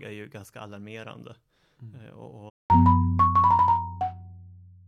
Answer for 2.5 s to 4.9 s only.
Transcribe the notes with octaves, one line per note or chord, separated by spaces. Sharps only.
F#2 F3 B3 A#5
B5
C#6
C#6
B5
A#5
B5
A#5
F#5